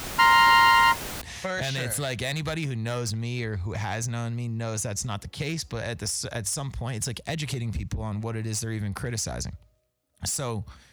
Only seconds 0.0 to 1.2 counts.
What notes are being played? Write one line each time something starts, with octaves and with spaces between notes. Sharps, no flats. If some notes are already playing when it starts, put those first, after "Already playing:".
A#5 C6 F6